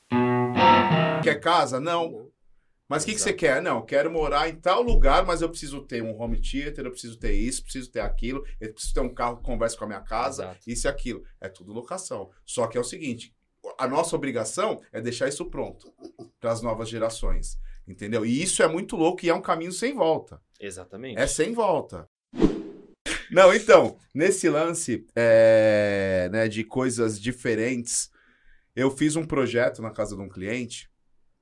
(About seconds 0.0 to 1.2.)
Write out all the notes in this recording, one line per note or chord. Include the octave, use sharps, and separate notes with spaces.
B2
G2 A#2 B3 F#4 C5 A#5
E3 A#4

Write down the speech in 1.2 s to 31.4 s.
quer casa? Não. não. Mas o que, que você quer? Não, quero morar em tal lugar, mas eu preciso ter um home theater, eu preciso ter isso, preciso ter aquilo, eu preciso ter um carro que converse com a minha casa, Exato. isso e aquilo. É tudo locação. Só que é o seguinte, a nossa obrigação é deixar isso pronto para as novas gerações. Entendeu? E isso é muito louco e é um caminho sem volta. Exatamente. É sem volta. Não, então, nesse lance é, né, de coisas diferentes, eu fiz um projeto na casa de um cliente